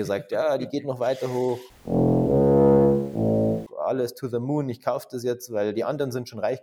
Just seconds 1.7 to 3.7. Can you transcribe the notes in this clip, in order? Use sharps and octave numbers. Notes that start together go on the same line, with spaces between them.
F1
C#2
A1